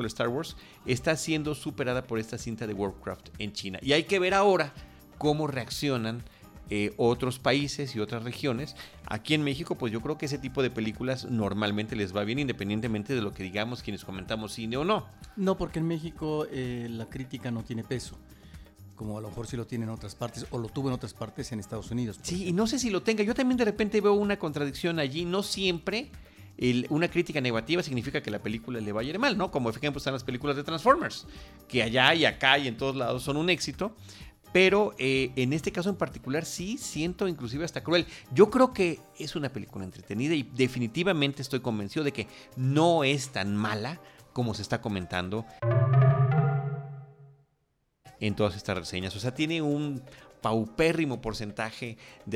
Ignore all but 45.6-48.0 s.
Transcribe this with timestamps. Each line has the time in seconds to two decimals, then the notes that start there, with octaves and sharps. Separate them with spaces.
45.62 A#2
45.71 C3
45.93 C#3
46.01 C3
46.10 C#3
46.31 D#3
46.38 C#3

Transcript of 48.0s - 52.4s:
en todas estas reseñas. O sea, tiene un paupérrimo porcentaje de